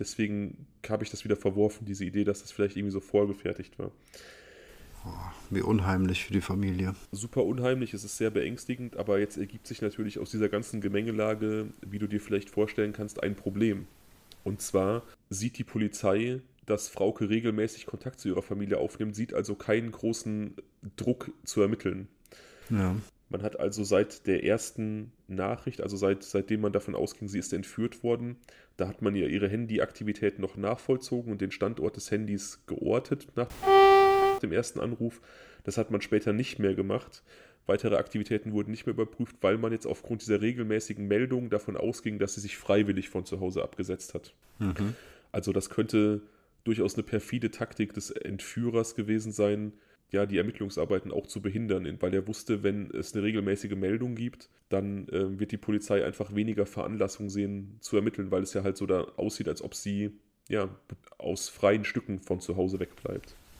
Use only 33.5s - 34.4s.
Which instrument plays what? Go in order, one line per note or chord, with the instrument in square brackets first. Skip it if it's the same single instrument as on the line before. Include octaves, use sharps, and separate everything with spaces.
[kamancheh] G4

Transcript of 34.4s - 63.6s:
dem ersten Anruf. Das hat man später nicht mehr gemacht. Weitere Aktivitäten wurden nicht mehr überprüft, weil man jetzt aufgrund dieser regelmäßigen Meldungen davon ausging, dass sie sich freiwillig von zu Hause abgesetzt hat. Mhm. Also das könnte durchaus eine perfide Taktik des Entführers gewesen sein, ja, die Ermittlungsarbeiten auch zu behindern, weil er wusste, wenn es eine regelmäßige Meldung gibt, dann äh, wird die Polizei einfach weniger Veranlassung sehen zu ermitteln, weil es ja halt so da aussieht, als ob sie ja aus freien Stücken von zu Hause wegbleibt.